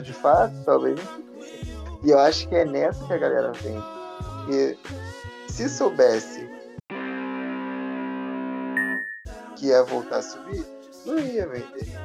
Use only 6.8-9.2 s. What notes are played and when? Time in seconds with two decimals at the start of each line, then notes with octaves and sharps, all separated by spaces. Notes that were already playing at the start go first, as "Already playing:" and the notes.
6.91 G3 C4
8.77 A6 A#6